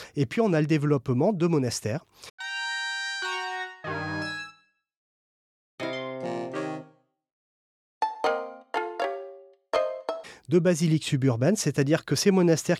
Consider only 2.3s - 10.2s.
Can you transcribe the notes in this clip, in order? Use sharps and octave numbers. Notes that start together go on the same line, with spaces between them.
G5 A#5
F#4 A#5
G2 D#3 G#5
E6
C3 E4 D#5 F5
C6
A#2 F3
D#3 G4 C#5
A5
A#3 C4 D#5
F4 A4 F5
G4 C#5 F5
C5 D#5 E5
E5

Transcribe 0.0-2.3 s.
Et puis on a le développement de monastères,